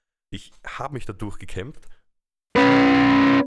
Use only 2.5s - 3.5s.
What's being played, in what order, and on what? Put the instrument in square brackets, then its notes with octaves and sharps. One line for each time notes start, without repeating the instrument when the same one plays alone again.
[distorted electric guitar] C#4 B4